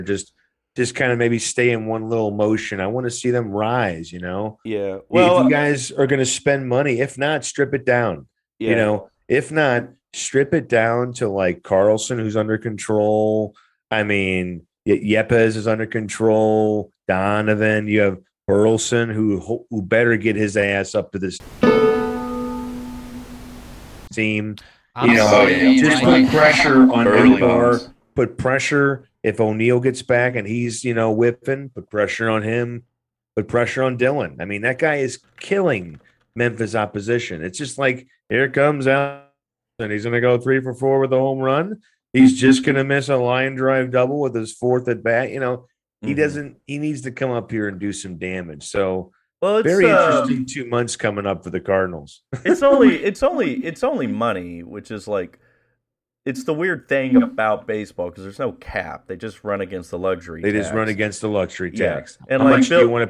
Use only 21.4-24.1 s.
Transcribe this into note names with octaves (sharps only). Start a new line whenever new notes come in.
B3 A4